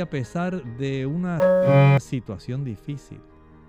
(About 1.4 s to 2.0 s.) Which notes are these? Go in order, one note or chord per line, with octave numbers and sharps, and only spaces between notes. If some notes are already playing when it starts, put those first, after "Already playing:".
Already playing: F#3
C#3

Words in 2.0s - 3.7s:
situación difícil,